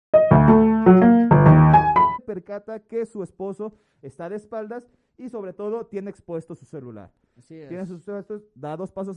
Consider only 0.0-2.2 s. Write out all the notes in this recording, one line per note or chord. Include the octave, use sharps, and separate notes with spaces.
D#5
D2
A3
F#3
A#3
G1
D#2
G#5
B5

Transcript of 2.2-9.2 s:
percata que su esposo está de espaldas y sobre todo tiene expuesto su celular. Así es. Tiene sus da dos pasos